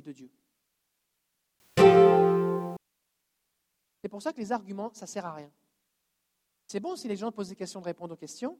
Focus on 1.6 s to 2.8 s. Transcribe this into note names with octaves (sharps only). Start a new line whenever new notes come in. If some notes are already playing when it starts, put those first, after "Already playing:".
F3 G4 A4